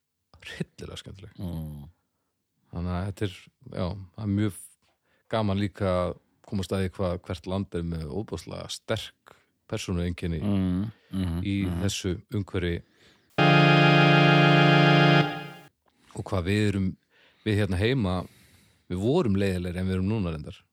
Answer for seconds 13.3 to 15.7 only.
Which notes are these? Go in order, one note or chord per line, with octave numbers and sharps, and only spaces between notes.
D3 F3 G#4 D#5 F5 G5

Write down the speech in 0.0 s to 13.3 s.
hryllilega skemmtileg Mm. þannig að þetta er, já, það er mjög gaman líka að koma staði hvað hvert land er með óbúslega sterk persónu enginni Mm. Mm. í þessu umhverfi